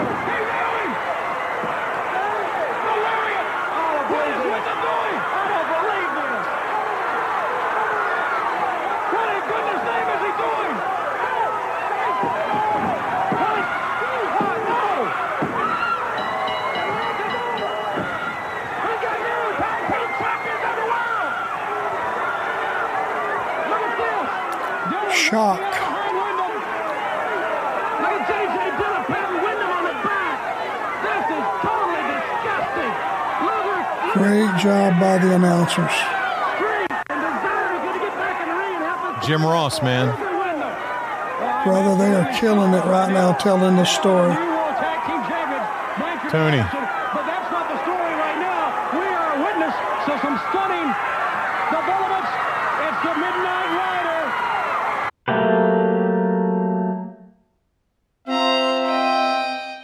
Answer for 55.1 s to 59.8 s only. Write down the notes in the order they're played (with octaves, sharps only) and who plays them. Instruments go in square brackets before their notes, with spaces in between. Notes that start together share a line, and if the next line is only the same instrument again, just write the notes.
[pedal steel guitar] F#3 A3 A#3 G4 B4
[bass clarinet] C4 [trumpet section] F4 E5 [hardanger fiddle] C5 A#5
[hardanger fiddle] D#5 G5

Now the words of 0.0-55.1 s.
He's going! The lariat! Oh, what is Windham doing? I don't believe this. What in goodness name is he doing? What is, oh, no! We got new tag team champions of the world! Look at this! Dillon Shock. behind Windham. Look at J.J. Dillon patting Windham on the back. This is totally disgusting. Luger, Great job by the announcers. Street, and Desire is going to get back in the ring and help us. Jim Ross, man. Brother, they are killing it right now telling the story. New World Tag Team Champions, Blanchard Tony. and Jackson. But that's not the story right now. We are a witness to some stunning developments. It's the Midnight Rider